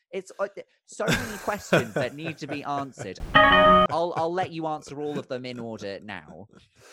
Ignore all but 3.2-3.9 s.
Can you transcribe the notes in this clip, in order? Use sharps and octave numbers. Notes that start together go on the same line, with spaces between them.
C#4 D#5
C#5
F#3 D#5
F#3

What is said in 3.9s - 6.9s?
I'll I'll let you answer all of them in order now.